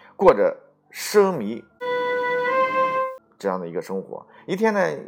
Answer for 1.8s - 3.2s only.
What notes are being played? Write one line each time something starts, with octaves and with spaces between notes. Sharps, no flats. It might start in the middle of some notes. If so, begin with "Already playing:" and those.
Already playing: B4
C5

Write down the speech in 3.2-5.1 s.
这样的一个生活。一天呢，